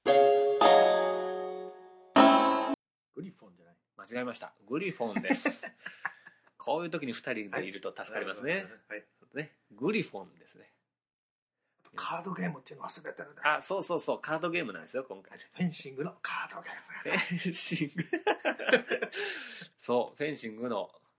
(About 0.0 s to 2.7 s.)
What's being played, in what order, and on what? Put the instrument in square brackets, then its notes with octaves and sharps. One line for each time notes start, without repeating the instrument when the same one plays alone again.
[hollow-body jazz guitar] G#4 C#5 F5
[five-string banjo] F#3 G#4 [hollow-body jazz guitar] D#5 F5 A5
[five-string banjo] A3 C4 E4 [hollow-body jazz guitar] C#4